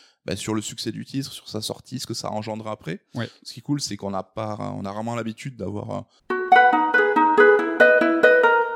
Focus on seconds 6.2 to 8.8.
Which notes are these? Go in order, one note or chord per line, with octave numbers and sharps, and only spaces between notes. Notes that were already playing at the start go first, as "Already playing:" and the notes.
F#4
B4 F#5
D#4
G#4 B4
D#4
G#4 B4
E4
B4 D#5
E4
B4 D#5
A#4